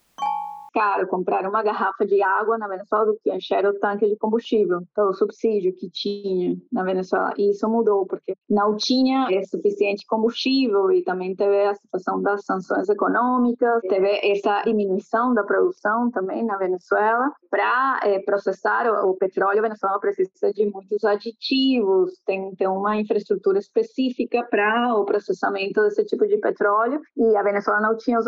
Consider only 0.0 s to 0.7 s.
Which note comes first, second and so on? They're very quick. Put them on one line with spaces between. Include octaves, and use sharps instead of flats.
C#6 G#5 A5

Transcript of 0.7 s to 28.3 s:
caro comprar uma garrafa de água na Venezuela do que encher o tanque de combustível, pelo subsídio que tinha na Venezuela. E isso mudou, porque não tinha suficiente combustível e também teve a situação das sanções econômicas, teve essa diminuição da produção também na Venezuela. Para é, processar o, o, petróleo, a Venezuela precisa de muitos aditivos, tem, tem uma infraestrutura específica para o processamento desse tipo de petróleo e a Venezuela não tinha os